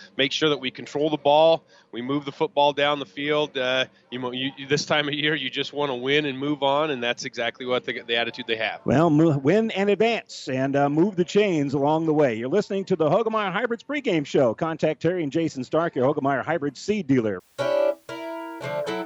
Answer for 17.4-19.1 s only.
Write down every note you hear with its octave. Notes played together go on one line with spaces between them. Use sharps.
C#4 D4 E4 G4
E4 A#4
D3 F3 A3 D4
F#3 E4 A4 G5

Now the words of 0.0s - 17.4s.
make sure that we control the ball, we move the football down the field. Uh, you know, you, this time of year, you just want to win and move on, and that's exactly what the, the attitude they have. Well, mo- win and advance and uh, move the chains along the way. You're listening to the Hoegemeyer Hybrids pregame show. Contact Terry and Jason Stark, your Hoegemeyer Hybrid seed dealer.